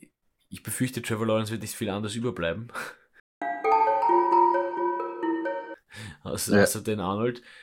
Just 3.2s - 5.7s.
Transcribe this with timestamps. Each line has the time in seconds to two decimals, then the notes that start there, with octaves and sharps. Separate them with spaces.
3.42 D4 F5
3.64 A4 G5
3.72 A5
3.87 C#5
4.02 A#5
4.09 F4
4.31 F4 A#5
4.54 C#5
4.77 F4
5.00 A#4
5.23 E4
5.45 C#5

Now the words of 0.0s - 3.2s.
ich befürchte, Trevor Lawrence wird nicht viel anders überbleiben.